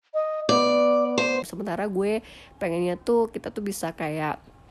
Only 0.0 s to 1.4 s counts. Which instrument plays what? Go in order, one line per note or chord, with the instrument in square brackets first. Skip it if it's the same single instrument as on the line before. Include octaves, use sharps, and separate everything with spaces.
[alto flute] D#5
[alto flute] B3 [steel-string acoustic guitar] D5
[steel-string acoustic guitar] C5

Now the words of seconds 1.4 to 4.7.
Sementara gue pengennya tuh kita tuh bisa kayak